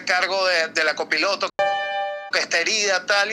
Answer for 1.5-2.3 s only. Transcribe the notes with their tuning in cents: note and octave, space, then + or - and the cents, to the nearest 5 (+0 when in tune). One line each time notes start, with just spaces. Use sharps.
D5 +5 G5 +20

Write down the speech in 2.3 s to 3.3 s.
que está herida tal